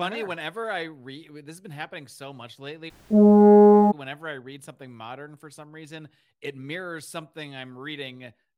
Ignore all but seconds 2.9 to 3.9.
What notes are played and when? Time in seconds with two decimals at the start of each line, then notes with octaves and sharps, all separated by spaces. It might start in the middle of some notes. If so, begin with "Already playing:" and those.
3.13 G#3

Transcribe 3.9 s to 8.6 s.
Whenever I read something modern, for some reason, it mirrors something I'm reading